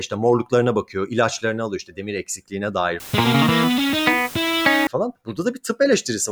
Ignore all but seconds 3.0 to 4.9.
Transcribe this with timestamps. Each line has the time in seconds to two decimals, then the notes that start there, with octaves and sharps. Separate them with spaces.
3.14 G#3
3.18 A#2 A#3
3.26 B2
3.34 C#3
3.42 D#3
3.48 E3 A#3
3.63 B3
3.78 C#4
3.93 D#4
4.07 B3
4.36 E4
4.65 C#4 D#4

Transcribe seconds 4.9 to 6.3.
falan. Burada da bir tıp eleştirisi